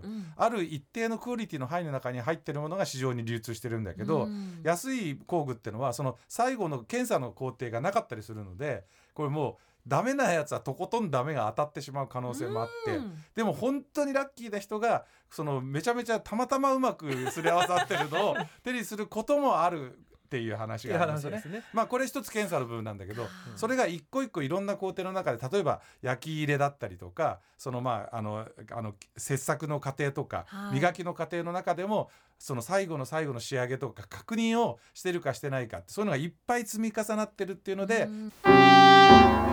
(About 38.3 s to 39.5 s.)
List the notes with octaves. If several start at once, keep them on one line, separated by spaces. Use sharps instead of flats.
C3 F#3 C#4 G4
G1 D2 G5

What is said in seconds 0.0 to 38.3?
うん。ある一定のクオリティの範囲の中に入ってるものが市場に流通してるんだけど、うん。安い工具っていうのはその最後の検査の工程がなかったりするのでこれもうダメなやつはとことんダメが当たってしまう可能性もあって、うん。でも本当にラッキーな人がそのめちゃめちゃたまたまうまくすり合わさってるのを 手にすることもあるっていう話がありますよね。まあこれ一つ検査の部分なんだけどそれが一個一個いろんな工程の中で例えば焼き入れだったりとかそのまああのあの切削の過程とかはい。磨きの過程の中でもその最後の最後の仕上げとか確認をしてるかしてないかってそういうのがいっぱい積み重なってるっていうのでうん。